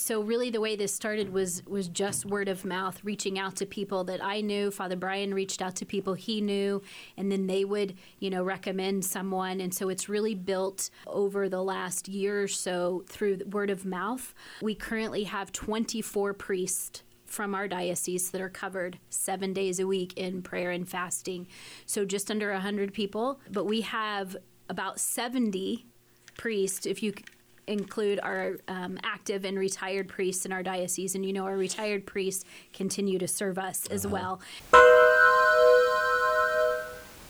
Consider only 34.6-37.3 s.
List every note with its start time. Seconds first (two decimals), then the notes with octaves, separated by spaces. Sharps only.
34.73 B4 D#5 C6 E6 F#6 G6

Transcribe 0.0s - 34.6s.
So really, the way this started was was just word of mouth, reaching out to people that I knew. Father Brian reached out to people he knew, and then they would, you know, recommend someone. And so it's really built over the last year or so through word of mouth. We currently have 24 priests from our diocese that are covered seven days a week in prayer and fasting. So just under 100 people, but we have about 70 priests, if you include our um, active and retired priests in our diocese. And you know, our retired priests continue to serve us as well.